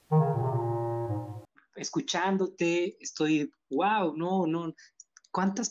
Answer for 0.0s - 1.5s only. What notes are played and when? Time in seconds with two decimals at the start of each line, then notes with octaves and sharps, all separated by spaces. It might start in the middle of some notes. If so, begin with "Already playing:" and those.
0.12 D#3
0.19 C#3
0.34 A#2
0.43 C3
0.51 A#2
1.08 G#2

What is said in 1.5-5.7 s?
escuchándote, estoy, wow, no, no, ¿cuántas